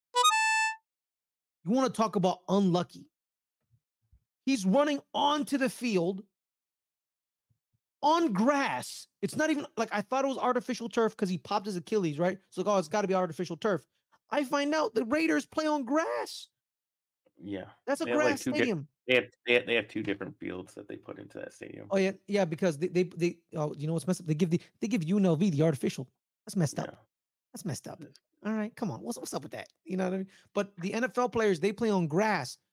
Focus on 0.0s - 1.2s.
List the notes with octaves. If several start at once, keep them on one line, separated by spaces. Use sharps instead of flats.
B4
D#6
A5